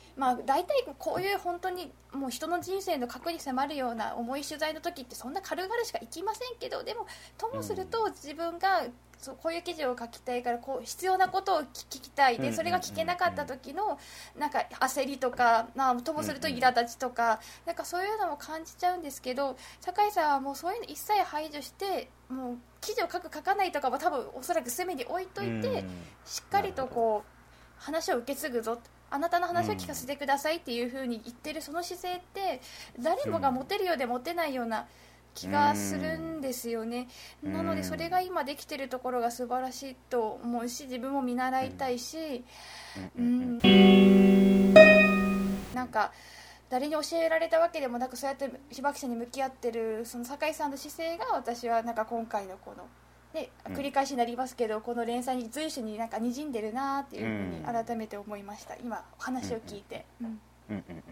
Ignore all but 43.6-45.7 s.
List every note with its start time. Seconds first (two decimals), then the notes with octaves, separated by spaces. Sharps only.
43.64 G3 B3 F#4
44.76 D#5